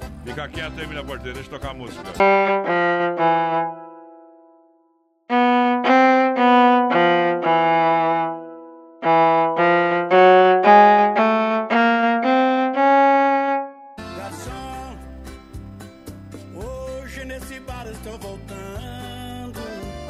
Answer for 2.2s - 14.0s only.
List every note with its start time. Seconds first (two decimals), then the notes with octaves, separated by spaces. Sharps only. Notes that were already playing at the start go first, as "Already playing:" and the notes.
Already playing: G3
2.65 F3
3.18 E3
5.30 B3
5.84 C4
6.37 B3
6.90 F3
7.43 E3
9.03 E3
9.57 F3
10.10 F#3
10.63 G#3
11.16 A3
11.70 A#3
12.23 C4
12.76 C#4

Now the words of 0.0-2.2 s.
Fica quieto aí, menina porteira, deixa eu tocar a música.